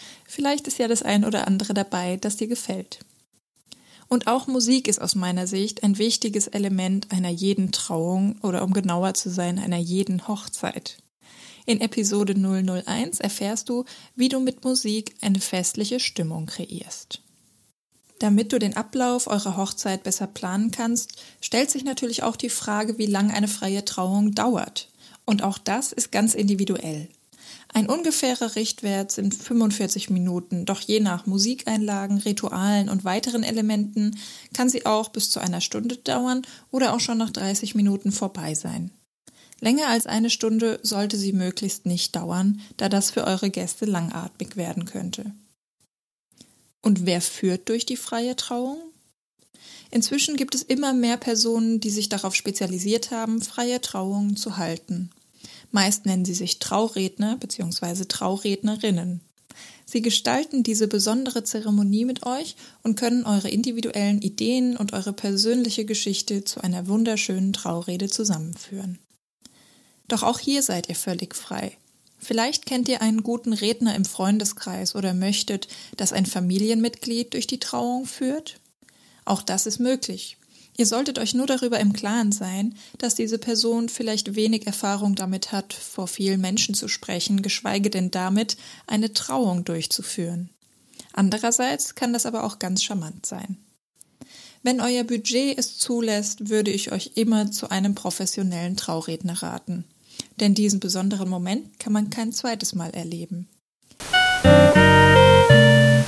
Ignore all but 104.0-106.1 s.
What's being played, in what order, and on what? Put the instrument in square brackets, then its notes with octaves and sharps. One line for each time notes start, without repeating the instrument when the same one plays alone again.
[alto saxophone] F#5
[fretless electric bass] F#2 D#3 [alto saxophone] C4 [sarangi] D4
[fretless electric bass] F#1 F#3 [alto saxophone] D#4 [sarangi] A#4
[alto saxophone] C5
[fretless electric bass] C3 A3 [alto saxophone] D5